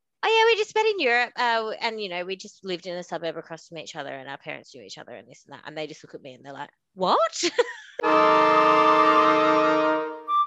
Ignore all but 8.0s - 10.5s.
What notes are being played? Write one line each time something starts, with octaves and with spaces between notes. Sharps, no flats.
D#4 A4 A#4 C6 D6 D#6
D6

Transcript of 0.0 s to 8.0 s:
oh yeah we just met in europe uh, and you know we just lived in a suburb across from each other and our parents knew each other and this and that and they just look at me and they're like what